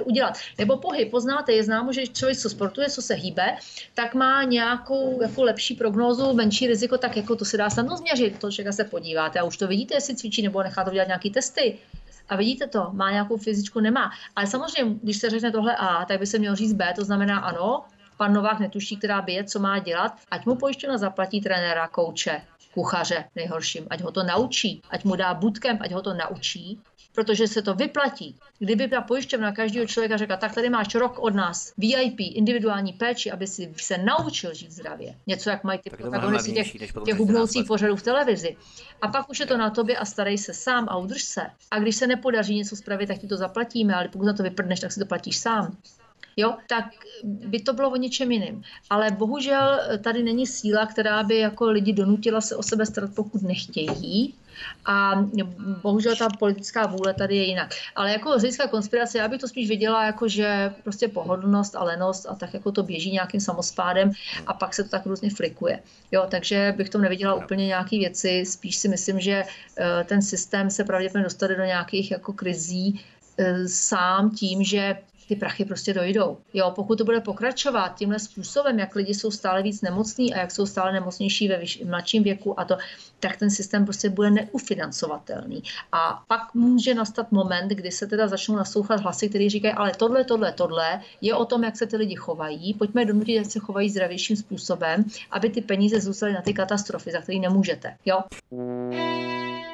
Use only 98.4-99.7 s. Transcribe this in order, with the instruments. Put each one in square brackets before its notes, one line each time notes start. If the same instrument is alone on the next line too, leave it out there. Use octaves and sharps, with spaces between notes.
[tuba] B2
[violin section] E4